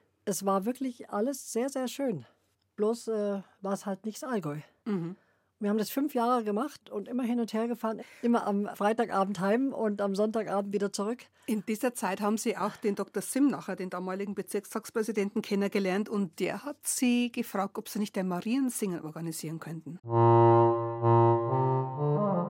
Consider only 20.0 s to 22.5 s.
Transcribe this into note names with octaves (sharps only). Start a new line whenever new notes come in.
A#2
A#2
C3
D3
G#3
G3
F3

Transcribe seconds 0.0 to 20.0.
es war wirklich alles sehr, sehr schön. Bloß äh, war es halt nicht das Allgäu. Mhm. Wir haben das fünf Jahre gemacht und immer hin und her gefahren, immer am Freitagabend heim und am Sonntagabend wieder zurück. In dieser Zeit haben Sie auch den Dr. Simnacher, den damaligen Bezirkstagspräsidenten, kennengelernt und der hat Sie gefragt, ob Sie nicht ein Mariensingen organisieren könnten.